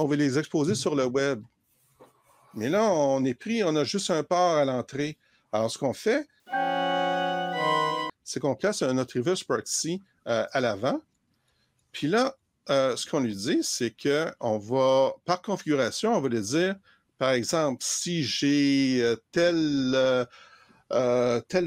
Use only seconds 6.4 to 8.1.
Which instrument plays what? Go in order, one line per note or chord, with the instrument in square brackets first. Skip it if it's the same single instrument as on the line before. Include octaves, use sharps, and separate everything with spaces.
[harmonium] F3 [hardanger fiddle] C#4 [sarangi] F#5 [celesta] G5 G6
[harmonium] D#3 D#4 B4 [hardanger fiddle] B5 C6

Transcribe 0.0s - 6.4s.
va les exposer sur le web. Mais là, on est pris, on a juste un port à l'entrée. Alors, ce qu'on fait,